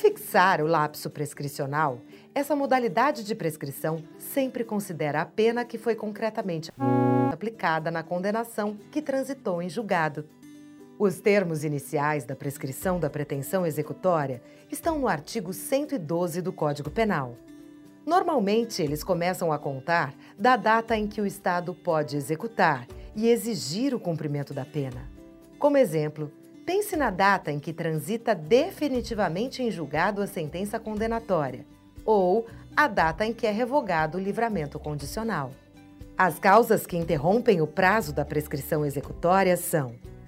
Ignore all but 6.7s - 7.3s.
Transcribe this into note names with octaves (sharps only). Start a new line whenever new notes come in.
B2 C#4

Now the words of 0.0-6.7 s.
fixar o lapso prescricional, essa modalidade de prescrição sempre considera a pena que foi concretamente